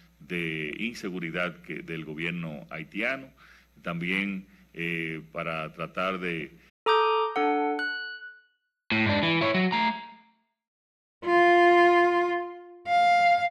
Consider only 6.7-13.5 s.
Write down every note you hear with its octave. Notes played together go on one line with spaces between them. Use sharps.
A4 A#5 D6 D#6 G6
D4 A4 F#5
F#6
A2
G#2 D4
E3
E4 C#5
F#3
A3 A#5
F4
F5